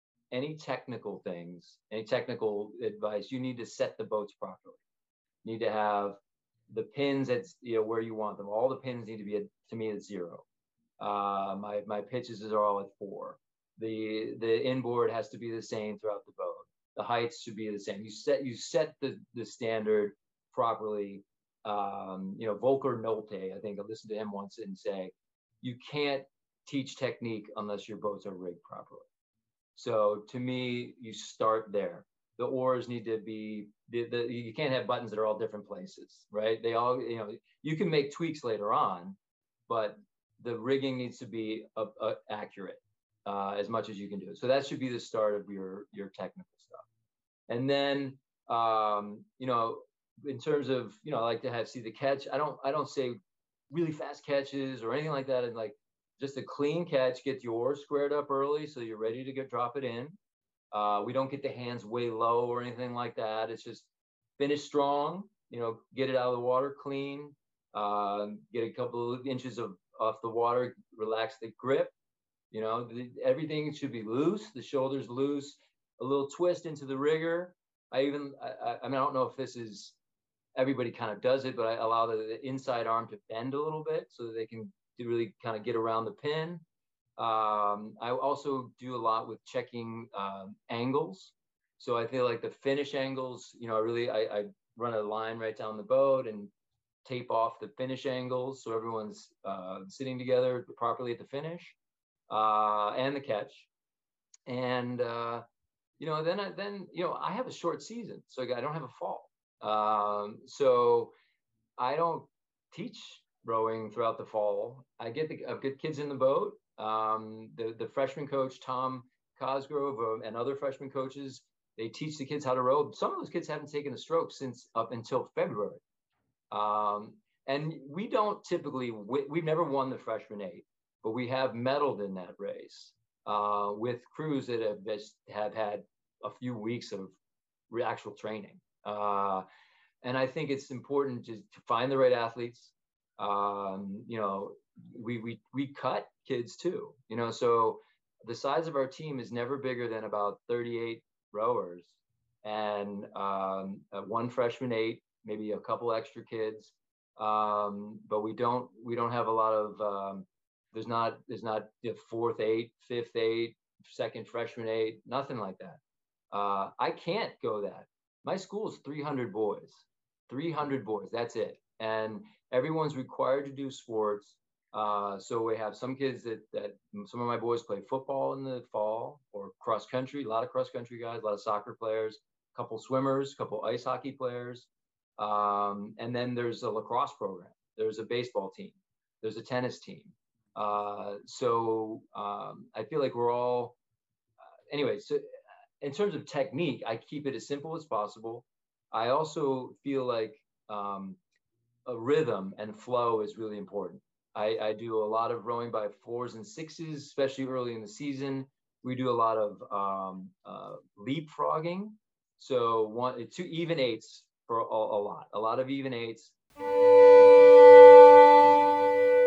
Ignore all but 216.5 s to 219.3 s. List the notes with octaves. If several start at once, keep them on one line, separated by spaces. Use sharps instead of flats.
D4 B4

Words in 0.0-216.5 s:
any technical things, any technical advice, you need to set the boats properly. You need to have the pins at you know where you want them. All the pins need to be at, to me at zero. Uh, my my pitches are all at four. The the inboard has to be the same throughout the boat. The heights should be the same. You set you set the the standard properly. Um, you know, Volker Nolte, I think I listened to him once and say, you can't teach technique unless your boats are rigged properly. So to me, you start there. The oars need to be the, the, you can't have buttons that are all different places, right? They all you know you can make tweaks later on, but the rigging needs to be uh, uh, accurate uh, as much as you can do. it. So that should be the start of your your technical stuff, and then um, you know in terms of you know I like to have see the catch. I don't I don't say really fast catches or anything like that, and like just a clean catch, get yours squared up early so you're ready to get drop it in. Uh, we don't get the hands way low or anything like that. It's just finish strong, you know, get it out of the water clean, uh, get a couple of inches of off the water, relax the grip. You know, the, everything should be loose. The shoulders loose, a little twist into the rigger. I even, I, I mean, I don't know if this is everybody kind of does it, but I allow the, the inside arm to bend a little bit so that they can really kind of get around the pin. Um, I also do a lot with checking um, angles. So I feel like the finish angles, you know, I really, I, I, run a line right down the boat and tape off the finish angles. So everyone's uh, sitting together properly at the finish uh, and the catch. And, uh, you know, then, I, then, you know, I have a short season, so I don't have a fall. Um, so I don't teach rowing throughout the fall. I get the I've got kids in the boat. Um, the the freshman coach Tom Cosgrove um, and other freshman coaches they teach the kids how to row. Some of those kids haven't taken a stroke since up until February. Um, and we don't typically we've never won the freshman eight, but we have medaled in that race uh, with crews that have just have had a few weeks of actual training. Uh, and I think it's important to, to find the right athletes, um, you know, we, we, we cut kids too, you know, so the size of our team is never bigger than about 38 rowers and um, uh, one freshman eight, maybe a couple extra kids. Um, but we don't, we don't have a lot of, um, there's not, there's not the fourth eight, fifth eight, second freshman eight, nothing like that. Uh, I can't go that. My school is 300 boys, 300 boys. That's it and everyone's required to do sports. Uh, so we have some kids that, that some of my boys play football in the fall or cross country, a lot of cross country guys, a lot of soccer players, a couple swimmers, a couple ice hockey players. Um, and then there's a lacrosse program, there's a baseball team, there's a tennis team. Uh, so um, I feel like we're all, uh, anyway, so in terms of technique, I keep it as simple as possible. I also feel like um, a rhythm and flow is really important. I, I, do a lot of rowing by fours and sixes, especially early in the season. We do a lot of um, uh, leapfrogging. So one, two even eights for a, a, lot, a lot of even eights,